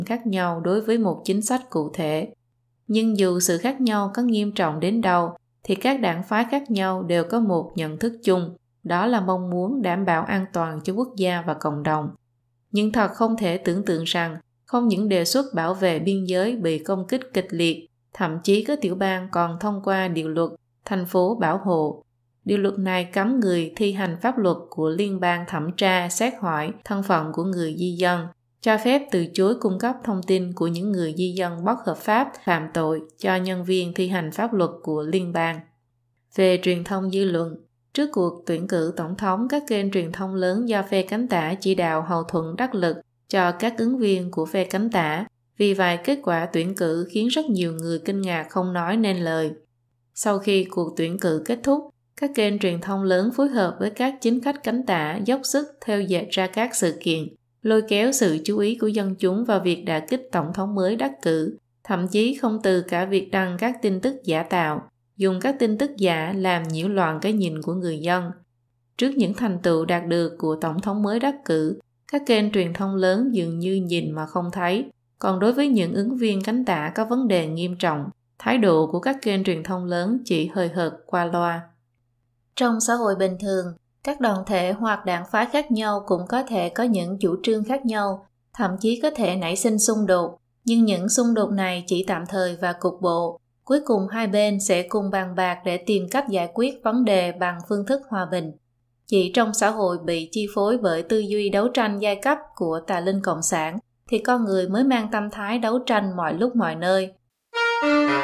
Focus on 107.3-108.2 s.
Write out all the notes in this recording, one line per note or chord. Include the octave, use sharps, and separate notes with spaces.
A#4
D4
C#3